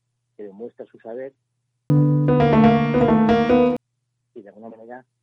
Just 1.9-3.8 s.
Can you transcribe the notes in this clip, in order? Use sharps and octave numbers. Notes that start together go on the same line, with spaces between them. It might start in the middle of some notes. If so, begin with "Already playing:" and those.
Already playing: D3 B3
B3
A#3
A3
A#3
B3
A#3
D#3 A3
A#3
B3